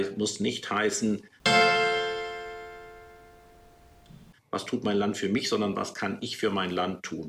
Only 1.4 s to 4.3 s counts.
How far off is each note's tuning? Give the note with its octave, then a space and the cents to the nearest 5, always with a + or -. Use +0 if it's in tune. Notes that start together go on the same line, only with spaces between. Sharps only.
F4 +0 A4 +0 C5 +10